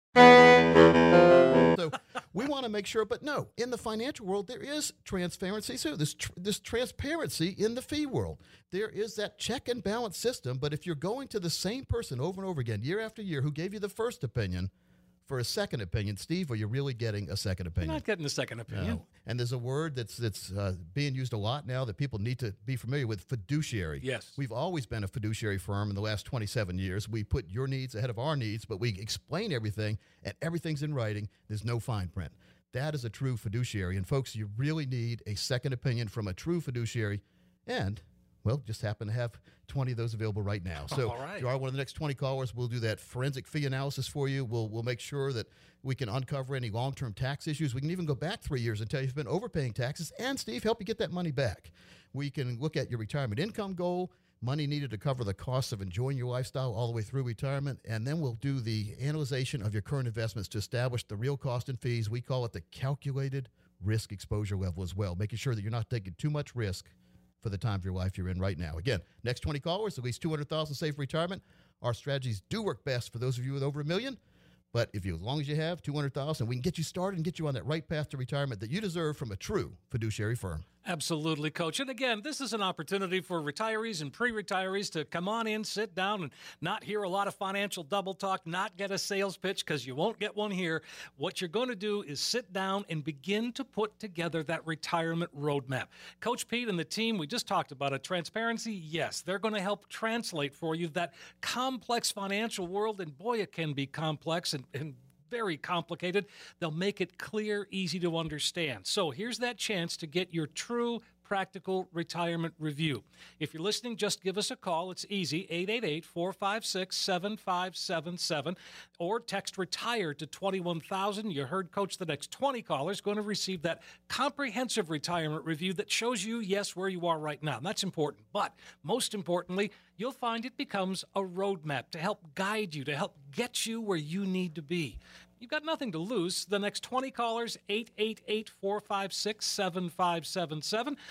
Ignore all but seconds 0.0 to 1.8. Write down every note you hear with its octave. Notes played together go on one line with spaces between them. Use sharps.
E2 B3
E2
E2
E2
E2
F3
C3
E2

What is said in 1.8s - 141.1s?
So we want to make sure. But no, in the financial world, there is transparency too. There's tr- this transparency in the fee world. There is that check and balance system. But if you're going to the same person over and over again, year after year, who gave you the first opinion for a second opinion. Steve, are you really getting a second You're opinion? not getting a second opinion. No. And there's a word that's that's uh, being used a lot now that people need to be familiar with fiduciary. Yes. We've always been a fiduciary firm in the last 27 years. We put your needs ahead of our needs, but we explain everything and everything's in writing. There's no fine print. That is a true fiduciary. And folks, you really need a second opinion from a true fiduciary. And well, just happen to have 20 of those available right now. So right. if you are one of the next 20 callers, we'll do that forensic fee analysis for you. We'll, we'll make sure that we can uncover any long term tax issues. We can even go back three years and tell you if you've been overpaying taxes. And Steve, help you get that money back. We can look at your retirement income goal, money needed to cover the costs of enjoying your lifestyle all the way through retirement. And then we'll do the analyzation of your current investments to establish the real cost and fees. We call it the calculated risk exposure level as well, making sure that you're not taking too much risk for the time of your life you're in right now. Again, next 20 callers, at least 200,000 safe retirement. Our strategies do work best for those of you with over a million. But if you, as long as you have 200,000, we can get you started and get you on that right path to retirement that you deserve from a true fiduciary firm. Absolutely, coach. And again, this is an opportunity for retirees and pre retirees to come on in, sit down, and not hear a lot of financial double talk, not get a sales pitch because you won't get one here. What you're going to do is sit down and begin to put together that retirement roadmap. Coach Pete and the team, we just talked about it. Transparency, yes, they're going to help translate for you that complex financial world. And boy, it can be complex and, and very complicated. They'll make it clear, easy to understand. So here's that chance to get your true practical retirement review. If you're listening, just give us a call. It's easy 888 456 7577 or text retire to 21000. You heard Coach, the next 20 callers going to receive that comprehensive retirement review that shows you, yes, where you are right now. And that's important. But most importantly, you'll find it becomes a roadmap to help guide you, to help get you where you need to be. You've got nothing to lose. The next 20 callers, 888 456 7577.